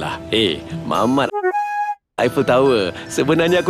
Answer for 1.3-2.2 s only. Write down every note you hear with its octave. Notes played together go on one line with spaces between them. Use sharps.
G#4
F#4
G#5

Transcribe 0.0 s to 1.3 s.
lah. Eh, Mamat